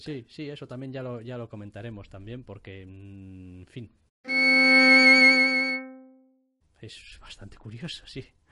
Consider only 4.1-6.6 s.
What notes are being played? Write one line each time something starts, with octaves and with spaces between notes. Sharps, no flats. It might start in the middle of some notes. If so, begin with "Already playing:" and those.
C4 C#7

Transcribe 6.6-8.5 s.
es bastante curioso, sí,